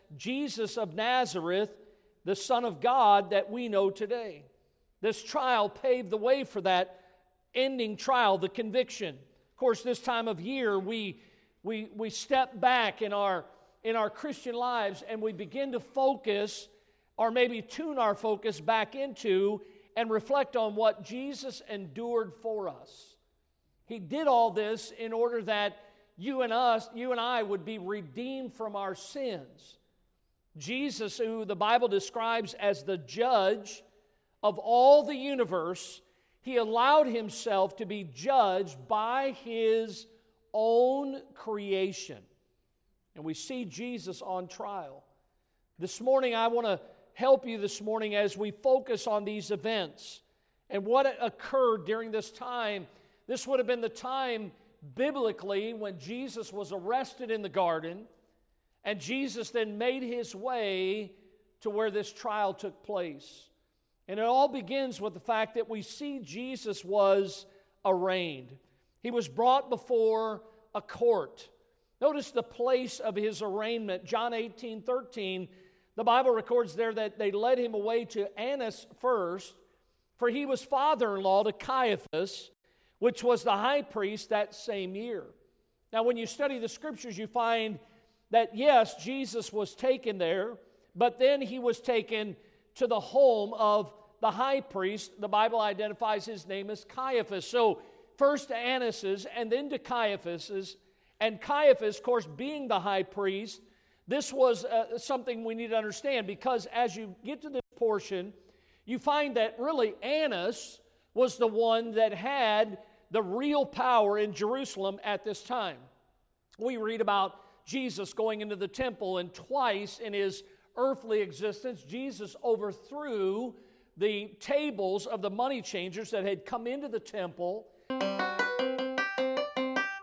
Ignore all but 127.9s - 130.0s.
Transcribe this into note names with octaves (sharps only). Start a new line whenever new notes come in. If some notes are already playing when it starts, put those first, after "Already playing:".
Already playing: C4
G3
F#4
B4
C4
C4
G4
C4
D5
C4
G4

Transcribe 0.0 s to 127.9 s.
Jesus of Nazareth, the Son of God that we know today. This trial paved the way for that ending trial, the conviction. Of course, this time of year, we, we, we step back in our, in our Christian lives and we begin to focus or maybe tune our focus back into and reflect on what Jesus endured for us. He did all this in order that you and us, you and I would be redeemed from our sins. Jesus, who the Bible describes as the judge of all the universe, he allowed himself to be judged by his own creation. And we see Jesus on trial. This morning, I want to help you this morning as we focus on these events and what occurred during this time. This would have been the time biblically when Jesus was arrested in the garden, and Jesus then made his way to where this trial took place. And it all begins with the fact that we see Jesus was arraigned. He was brought before a court. Notice the place of his arraignment. John 18 13, the Bible records there that they led him away to Annas first, for he was father in law to Caiaphas, which was the high priest that same year. Now, when you study the scriptures, you find that yes, Jesus was taken there, but then he was taken to the home of the high priest. The Bible identifies his name as Caiaphas. So, first to Annas's and then to Caiaphas's. And Caiaphas, of course, being the high priest, this was uh, something we need to understand because as you get to this portion, you find that really Annas was the one that had the real power in Jerusalem at this time. We read about Jesus going into the temple, and twice in his earthly existence, Jesus overthrew the tables of the money changers that had come into the temple,